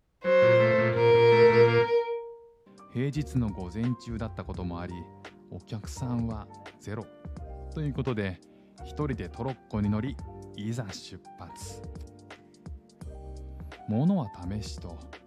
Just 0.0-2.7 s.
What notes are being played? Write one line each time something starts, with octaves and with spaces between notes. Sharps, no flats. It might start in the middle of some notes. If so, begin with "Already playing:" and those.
F#3 C5
A#2
A3
A#2
A#2 A#4
A#2
A3
A#2
A#3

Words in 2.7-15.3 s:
平日の午前中だったこともありお客さんはゼロ。ということで一人でトロッコに乗りいざ出発。物は試しと